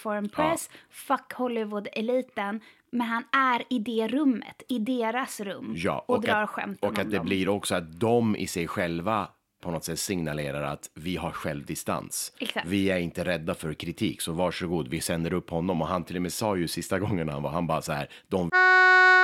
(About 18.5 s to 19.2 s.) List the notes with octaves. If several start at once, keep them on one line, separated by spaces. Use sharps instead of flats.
F#4